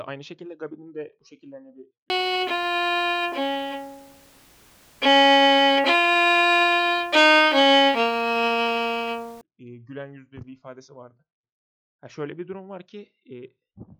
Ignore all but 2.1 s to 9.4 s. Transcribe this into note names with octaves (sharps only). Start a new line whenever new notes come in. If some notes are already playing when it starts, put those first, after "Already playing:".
Already playing: F#4
F4
C#4
C#4
F4
D#4
C#4
A#3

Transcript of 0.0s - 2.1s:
Aynı şekilde Gabi'nin de bu şekilde hani bir